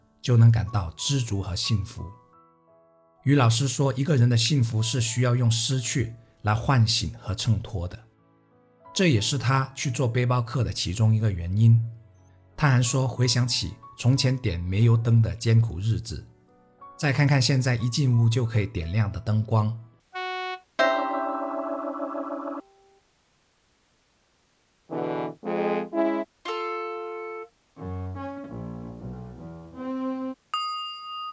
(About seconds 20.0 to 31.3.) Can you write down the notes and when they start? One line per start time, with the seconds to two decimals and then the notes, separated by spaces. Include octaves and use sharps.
20.14 F#4
20.79 C#4 D4 E4 G4 C5 E5 A#5
24.90 E2 B2 D3 E3
25.44 F2 G#3
25.93 G#3 C#4 E4
26.45 F4 A4
27.78 F#2
28.18 C#4
28.48 A#1
28.98 B1
29.40 E2
29.75 C4
30.54 D#6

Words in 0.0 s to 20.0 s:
就能感到知足和幸福。于老师说：“一个人的幸福是需要用失去来唤醒和衬托的，这也是他去做背包客的其中一个原因。”他还说：“回想起从前点煤油灯的艰苦日子，再看看现在一进屋就可以点亮的灯光，